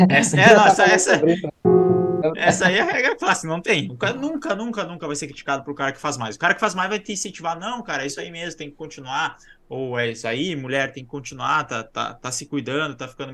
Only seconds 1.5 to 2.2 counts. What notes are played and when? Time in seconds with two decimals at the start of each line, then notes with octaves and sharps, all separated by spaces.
1.65 F3 F#4 G#4
1.89 F3